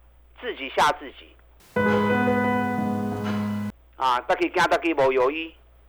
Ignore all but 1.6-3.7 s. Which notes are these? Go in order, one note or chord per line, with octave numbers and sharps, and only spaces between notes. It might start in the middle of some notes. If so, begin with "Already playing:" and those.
G#2 B4
G#4
B4
B3 B4
B4
B3 B4
G#2
G#2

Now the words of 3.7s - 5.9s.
啊，大家惊大家无犹豫。